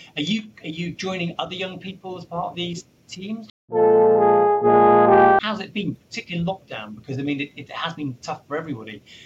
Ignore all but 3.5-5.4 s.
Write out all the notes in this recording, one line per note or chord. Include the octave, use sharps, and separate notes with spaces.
A#2 F3 G#3 A4
G#4
A#2 F3 G#3 G#4
G4